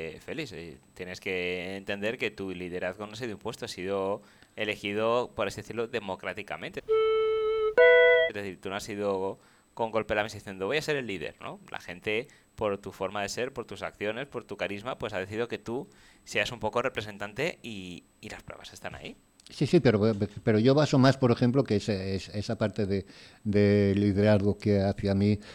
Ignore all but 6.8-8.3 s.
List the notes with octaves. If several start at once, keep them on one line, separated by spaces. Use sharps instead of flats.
A4
B4 E5